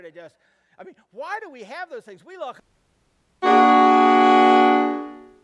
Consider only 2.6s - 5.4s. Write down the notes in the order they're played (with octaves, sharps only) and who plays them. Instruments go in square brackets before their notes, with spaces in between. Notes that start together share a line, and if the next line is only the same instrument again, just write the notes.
[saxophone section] A#3 D4 F#4 G#4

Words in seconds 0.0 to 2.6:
to just, I mean, why do we have those things? We look